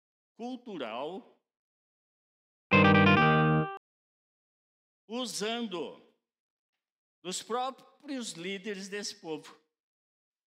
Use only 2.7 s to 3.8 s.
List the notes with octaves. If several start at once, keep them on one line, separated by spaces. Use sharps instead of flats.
G2 D#3 C5
G4
G4
F4
D#2 D#3 G4